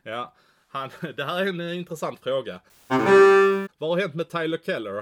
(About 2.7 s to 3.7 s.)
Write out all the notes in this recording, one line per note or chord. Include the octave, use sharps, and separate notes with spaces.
C3
A2
G3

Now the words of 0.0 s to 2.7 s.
Ja. Han, det här är en intressant fråga.